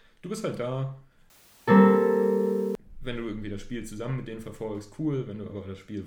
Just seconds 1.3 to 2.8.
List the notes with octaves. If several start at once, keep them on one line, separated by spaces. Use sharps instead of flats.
G3 A#3 C4 A4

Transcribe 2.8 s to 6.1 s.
wenn du irgendwie das Spiel zusammen mit denen verfolgst, cool, wenn du aber das Spiel